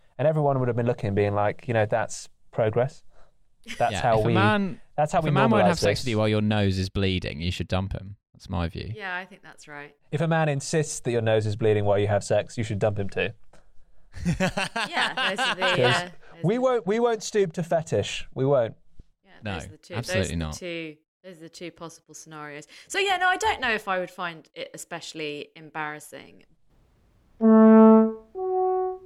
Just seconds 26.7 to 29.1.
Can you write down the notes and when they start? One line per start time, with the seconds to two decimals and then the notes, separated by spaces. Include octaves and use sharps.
27.41 A3
28.37 F#4